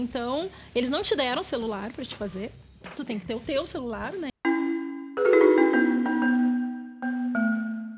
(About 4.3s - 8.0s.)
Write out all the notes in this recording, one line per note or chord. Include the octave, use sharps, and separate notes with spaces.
C#4 E4
G#4 B4
F#4 A4
E4 G#4
D#4 F#4
C#4 E4
B3 D#4
B3 D#4
B3
B3
A3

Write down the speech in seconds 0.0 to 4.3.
Então, eles não te deram celular pra te fazer. Tu tem que ter o teu celular, né?